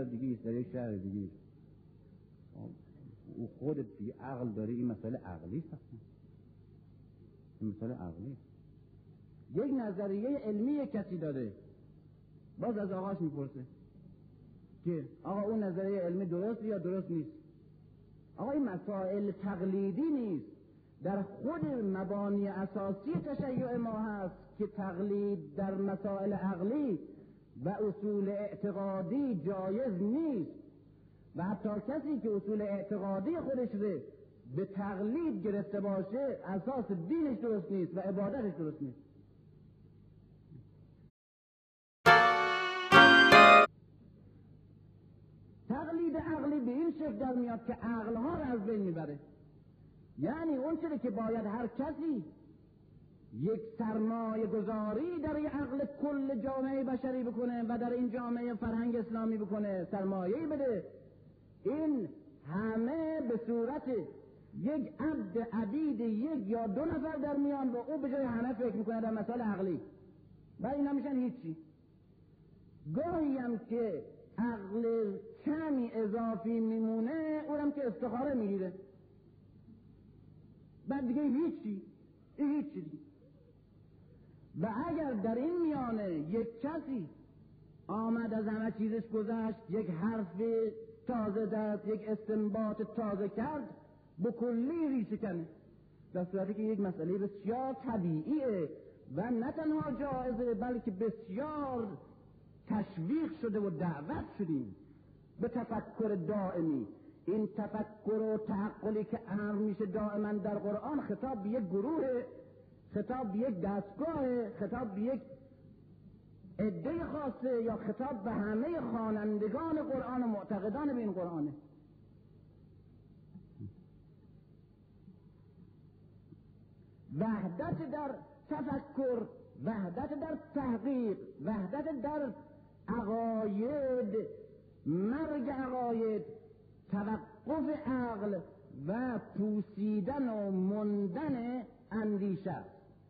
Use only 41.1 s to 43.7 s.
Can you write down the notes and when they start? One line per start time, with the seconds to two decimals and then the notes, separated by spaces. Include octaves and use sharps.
42.06 A#3 F#4 A4 D5
42.92 A#3 C#4 F4 G4 G6
43.32 G#3 C5 D5 F5 D#6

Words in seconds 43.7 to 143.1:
تقلید عقلی به این شکل در میاد که عقلها رو از بین می‌بره. یعنی اون چیزی که باید هر کسی یک سرمایه گذاری در عقل کل جامعه بشری بکنه و در این جامعه فرهنگ اسلامی بکنه سرمایه بده. این همه به صورت یک عبد عبید یک یا دو نفر در میان و او به جای همه فکر می‌کنه در مسائل عقلی. و اینا میشن هیچی. گاهی هم که عقل کمی اضافی میمونه اونم که استخاره می‌گیره. بعد دیگه هیچی هیچی و اگر در این میانه یک کسی آمد از همه چیزش گذشت یک حرف تازه داد یک استنباط تازه کرد به کلی ریشه کنه در صورتی که یک مسئله بسیار طبیعیه و نه تنها جایزه بلکه بسیار تشویق شده و دعوت شدیم. به تفکر دائمی این تفکر و تعقلی که امر میشه دائما در قرآن خطاب به یک گروه خطاب به یک دستگاه خطاب به یک عده خاصه یا خطاب به همه خوانندگان قرآن و معتقدان به این قرآنه وحدت در تفکر وحدت در تحقیق وحدت در عقاید مرگ عقاید توقف عقل و پوسیدن و مندن اندیشه